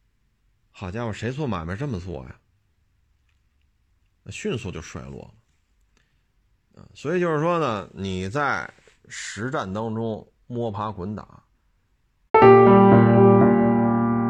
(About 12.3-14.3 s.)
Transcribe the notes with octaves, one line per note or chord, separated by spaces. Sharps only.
A4
A#2 G4
G3
A#2
G3
A#2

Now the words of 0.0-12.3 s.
好家伙，谁做买卖这么做呀？迅速就衰落了。所以就是说呢，你在。实战当中摸爬滚打，